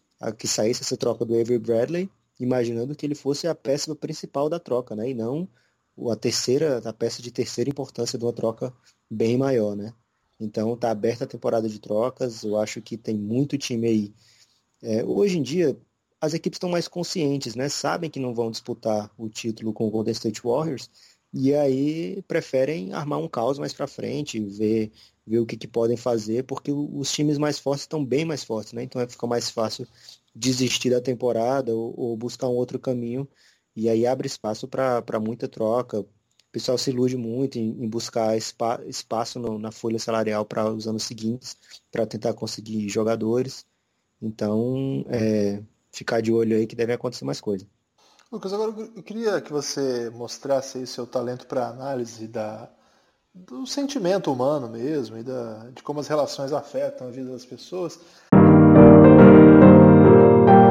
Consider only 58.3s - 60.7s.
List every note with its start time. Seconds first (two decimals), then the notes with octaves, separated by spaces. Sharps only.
58.32 G2 D#3 G3 A#3 A#4
58.75 G2 D#3 G3 A#3 D5
59.04 C5
59.18 G2 D#3 G3 A#3 A#4
59.61 G2 D#3 G3 A#3 C5
60.04 A#2 G3 A#3
60.47 A#2 G3 A#3 G5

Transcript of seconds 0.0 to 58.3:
a que saísse essa troca do Avery Bradley, imaginando que ele fosse a peça principal da troca, né? E não a terceira, a peça de terceira importância de uma troca bem maior, né? Então está aberta a temporada de trocas. Eu acho que tem muito time aí. É, hoje em dia as equipes estão mais conscientes, né? Sabem que não vão disputar o título com o Golden State Warriors e aí preferem armar um caos mais para frente, ver ver o que, que podem fazer, porque os times mais fortes estão bem mais fortes, né? Então é fica mais fácil desistir da temporada ou, ou buscar um outro caminho e aí abre espaço para muita troca. O pessoal se ilude muito em, em buscar espa, espaço no, na folha salarial para os anos seguintes, para tentar conseguir jogadores. Então, é, ficar de olho aí que deve acontecer mais coisa. Lucas, agora eu queria que você mostrasse aí seu talento para análise da, do sentimento humano mesmo e da, de como as relações afetam a vida das pessoas.